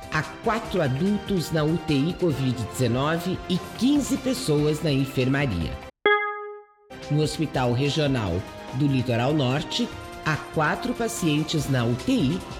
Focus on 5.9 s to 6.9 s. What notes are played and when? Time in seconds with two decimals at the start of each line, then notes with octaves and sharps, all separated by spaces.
6.06 G#4